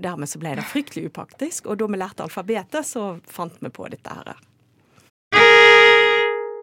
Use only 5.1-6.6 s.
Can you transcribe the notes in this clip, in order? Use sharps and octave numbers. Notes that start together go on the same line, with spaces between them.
G#4 A#4